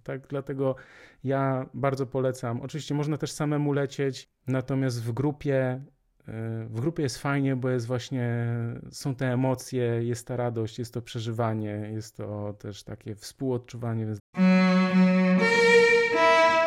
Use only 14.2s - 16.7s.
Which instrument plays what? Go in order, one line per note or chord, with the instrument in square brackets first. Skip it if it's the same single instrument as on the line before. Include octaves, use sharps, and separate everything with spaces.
[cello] F#3
F#3
A#4
E4